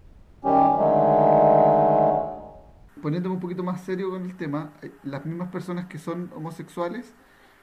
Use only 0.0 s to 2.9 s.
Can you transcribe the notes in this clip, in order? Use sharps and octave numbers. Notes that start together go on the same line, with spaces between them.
F#2 D#3 G3 C#4 G4
D3 D#3 F#3 G#3 A3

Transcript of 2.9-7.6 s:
Poniéndome un poquito más serio con el tema, eh, las mismas personas que son homosexuales,